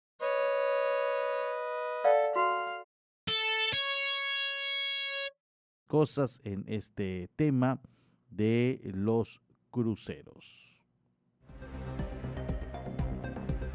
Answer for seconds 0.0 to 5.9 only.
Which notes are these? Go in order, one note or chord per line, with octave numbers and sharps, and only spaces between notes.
B4 C#5 D#5
A4 D5 F5 F#5
F#4 F5 C6
A4
C#5